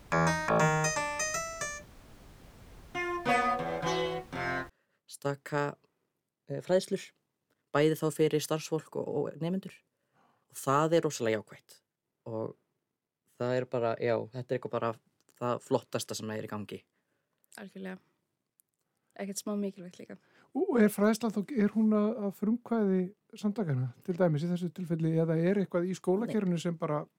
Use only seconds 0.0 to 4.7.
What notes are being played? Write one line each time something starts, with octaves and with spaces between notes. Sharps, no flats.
E2
D#4
A1
D#3
D#5
D4
D#5
E5
D5
F4
A#3 B3 C#5
E2
E3 F#4
F2 C3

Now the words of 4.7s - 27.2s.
staka e, fræðslur bæði þá fyrir starfsfólk og, og nefnendur og það er rosalega jákvægt og það er bara, já, þetta er eitthvað bara það flottasta sem er í gangi. Algjörlega. Ekkert smá mikilvægt líka. Og er fræðslan þá, er hún að frumkvæði samdagana til dæmis í þessu tilfelli eða er eitthvað í skólakerfinu sem bara,